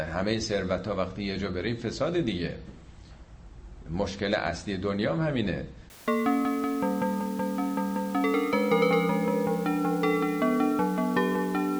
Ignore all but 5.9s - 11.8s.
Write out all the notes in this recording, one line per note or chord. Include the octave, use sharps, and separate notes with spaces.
A#3 A4
C#4
C#4
C#4
G3
G3
G3
G3
C#4
G3
G3
C#4
A4
D4 A#4
G#3 B4
F3 A#4
B4
F3 A#4
G#3
G#3
F3
D4
F3
D4 A4
D4
B3
D4
F#3
B3
F#3 G4
F#3
D4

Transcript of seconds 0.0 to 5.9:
همه ثروت ها وقتی یه جا بره فساد دیگه. مشکل اصلی دنیا هم همینه.